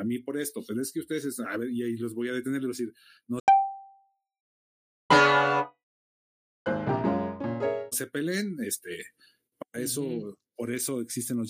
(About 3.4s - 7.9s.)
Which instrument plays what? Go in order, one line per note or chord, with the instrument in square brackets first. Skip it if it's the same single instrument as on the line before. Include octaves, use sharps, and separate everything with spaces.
[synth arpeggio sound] G5
[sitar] C#3 B3 D4 [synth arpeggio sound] B5
[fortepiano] G#1 D#2 C5 F#6
A#1 C3 G4 A#5
F#2 G#3 C#4 F4
A#2 C#4
G#4 A#4 C#5 E5